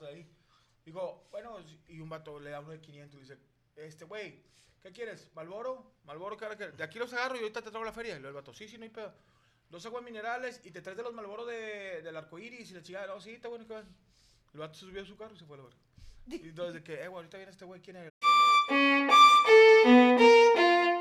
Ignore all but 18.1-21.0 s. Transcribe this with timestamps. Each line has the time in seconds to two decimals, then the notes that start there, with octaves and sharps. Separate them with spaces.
18.24 D6
18.70 C#4
19.10 D6
19.46 A4
19.85 B3
20.18 A#4
20.57 F4